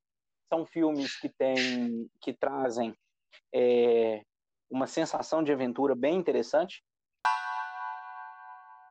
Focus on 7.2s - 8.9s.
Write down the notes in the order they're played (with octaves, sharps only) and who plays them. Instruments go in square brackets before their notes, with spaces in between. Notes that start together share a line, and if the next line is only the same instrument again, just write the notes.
[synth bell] F#5 A5 B5 C#6 F#6 G6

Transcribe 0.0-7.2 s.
são filmes que têm, que trazem é, uma sensação de aventura bem interessante.